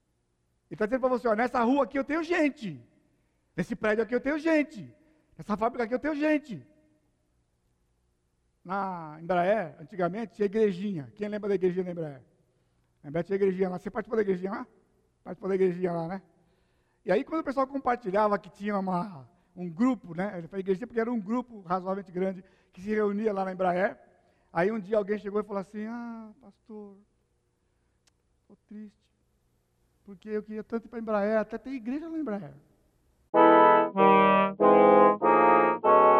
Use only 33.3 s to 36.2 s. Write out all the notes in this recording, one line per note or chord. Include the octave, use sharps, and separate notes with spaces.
E3 G#3 B3 E4 A4
D#2 D#3 G3
G#2 E3 G#3 C4
A2 F3 A#3 D#4 G#4
B2 G#3 C#4 F#4 A4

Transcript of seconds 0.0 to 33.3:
está dizendo para você, ó, nessa rua aqui eu tenho gente. Nesse prédio aqui eu tenho gente. Nessa fábrica aqui eu tenho gente. Na Embraer, antigamente, tinha igrejinha. Quem lembra da igrejinha da Embraer? A Embraer tinha igrejinha lá. Você participou da igrejinha lá? Participou da igrejinha lá, né? E aí, quando o pessoal compartilhava que tinha uma, um grupo, né? Ele foi igrejinha porque era um grupo razoavelmente grande que se reunia lá na Embraer. Aí um dia alguém chegou e falou assim: Ah, pastor, estou triste. Porque eu queria tanto ir para a Embraer, até ter igreja na Embraer.